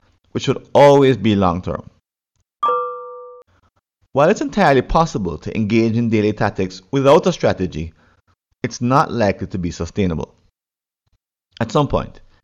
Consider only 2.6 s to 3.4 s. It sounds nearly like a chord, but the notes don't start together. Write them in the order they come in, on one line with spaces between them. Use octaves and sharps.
D6 A#5 B4